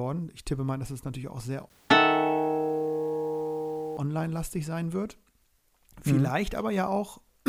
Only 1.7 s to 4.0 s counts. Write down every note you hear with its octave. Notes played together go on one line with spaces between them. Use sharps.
D#3 A4 E5 F#5 G#5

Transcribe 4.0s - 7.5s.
online-lastig sein wird. Vielleicht aber ja auch